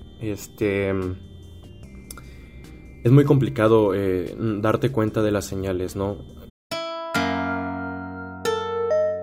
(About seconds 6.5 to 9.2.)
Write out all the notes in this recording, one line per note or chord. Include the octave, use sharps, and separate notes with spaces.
E4
F#2 A#3 F6
A4 A#4
D#5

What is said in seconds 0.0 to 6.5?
este... Es muy complicado eh, darte cuenta de las señales, ¿no?